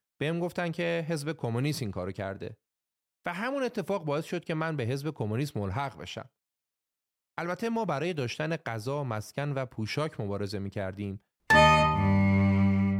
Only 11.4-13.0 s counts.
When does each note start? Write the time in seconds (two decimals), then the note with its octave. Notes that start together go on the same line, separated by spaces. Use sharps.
11.50 D#2 D#5 A5
11.93 G2 G3